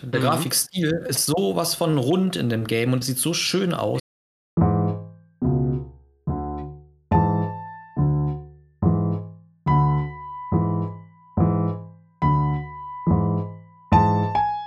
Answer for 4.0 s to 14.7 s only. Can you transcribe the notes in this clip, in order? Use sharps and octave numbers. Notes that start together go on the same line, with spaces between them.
G#2 E3
C#2 B2
D2 D3
G#2 E3 A5
D2 D3
G#2 E3
D2 D3 B5
G#2 E3
G#2 E3
D2 D3 B5
G#2 E3
G#2 E3 A5
G#5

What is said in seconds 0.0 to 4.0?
Mhm. Der Grafikstil ist sowas von rund in dem Game und sieht so schön aus.